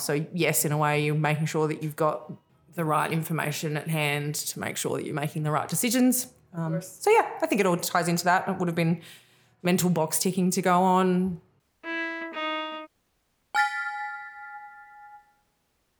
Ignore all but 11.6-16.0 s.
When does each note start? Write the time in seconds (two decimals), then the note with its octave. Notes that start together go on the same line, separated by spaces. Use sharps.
11.84 E4
12.34 D#4
13.55 G#5 F6 A6 B6